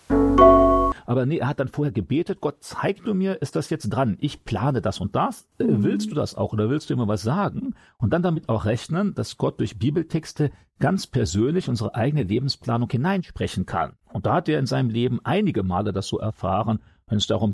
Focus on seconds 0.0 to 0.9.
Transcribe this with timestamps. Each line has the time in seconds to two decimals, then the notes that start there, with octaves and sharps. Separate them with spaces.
0.10 F#1 B3 C#4 A4
0.38 F#4 B4 E5 C#6